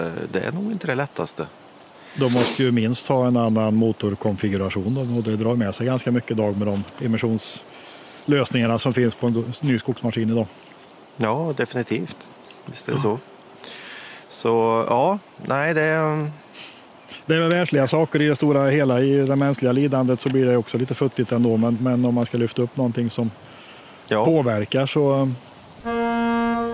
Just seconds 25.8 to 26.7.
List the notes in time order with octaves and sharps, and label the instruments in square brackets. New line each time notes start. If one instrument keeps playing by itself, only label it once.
[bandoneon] A#3